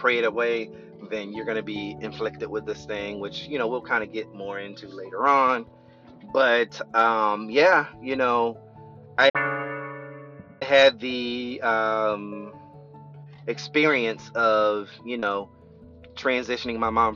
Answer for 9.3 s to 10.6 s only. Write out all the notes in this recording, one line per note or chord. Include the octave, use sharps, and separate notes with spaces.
C#3 D4 A4 C#5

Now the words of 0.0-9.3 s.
pray it away, then you're going to be inflicted with this thing, which, you know, we'll kind of get more into later on. But um, yeah, you know, I